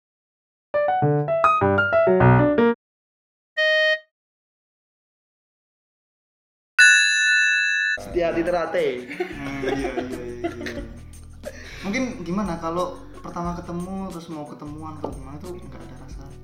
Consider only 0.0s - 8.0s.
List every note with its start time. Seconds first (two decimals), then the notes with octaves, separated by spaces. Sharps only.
0.74 D5
0.88 F#5
1.02 D3
1.28 E5
1.44 D#6
1.61 G2
1.78 F6
1.93 E5
2.07 F#3
2.20 B1
2.39 D4
2.58 A#3
3.57 D#5
6.79 F#6 G#6 A6 E7